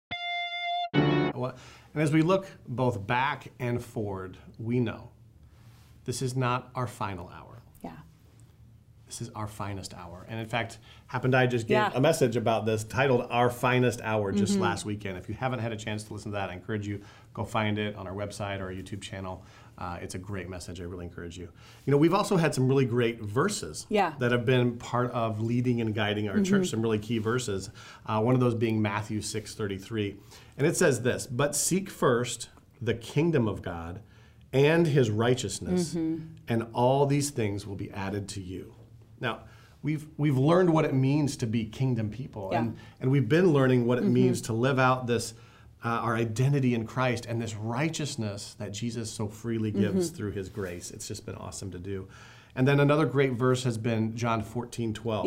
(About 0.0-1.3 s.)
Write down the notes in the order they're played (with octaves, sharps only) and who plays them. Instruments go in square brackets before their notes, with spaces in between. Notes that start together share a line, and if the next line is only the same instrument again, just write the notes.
[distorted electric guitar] F5
[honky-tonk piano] F#1 D2 [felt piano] D3 F3 [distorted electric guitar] F#4